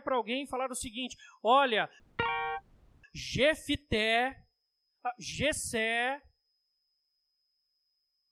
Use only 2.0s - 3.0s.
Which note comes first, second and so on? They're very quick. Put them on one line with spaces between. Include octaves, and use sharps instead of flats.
A#4 A#5 C#6 G5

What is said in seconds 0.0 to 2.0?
para alguém e falar o seguinte: olha,